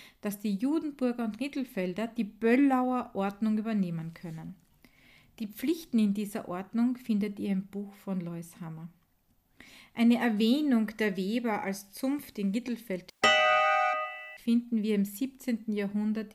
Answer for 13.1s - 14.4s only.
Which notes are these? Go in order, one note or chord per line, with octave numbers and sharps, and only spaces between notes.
D#5 F#5 G5 B6 E7 F#7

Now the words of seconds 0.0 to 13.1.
dass die Judenburger und Mittelfelder die Böllauer Ordnung übernehmen können. Die Pflichten in dieser Ordnung findet ihr im Buch von Lois Hammer. Eine Erwähnung der Weber als Zunft in Gittelfeld